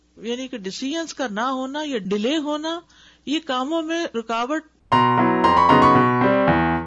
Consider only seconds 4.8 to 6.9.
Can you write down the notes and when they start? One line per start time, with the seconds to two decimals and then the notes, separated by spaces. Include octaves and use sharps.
4.92 B2 A#5 C6
5.18 F#3 B3 E4
5.44 F2 A#5 C6
5.57 B5 C#6
5.69 C#3 F#3 B3 D#4 A#5 C6
5.82 B5 C#6
5.95 B2
6.21 G3 C4
6.47 E2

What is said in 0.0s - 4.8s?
یعنی کہ ڈسیزنس کا نہ ہونا یا ڈیلے ہونا، یہ کاموں میں رکاوٹ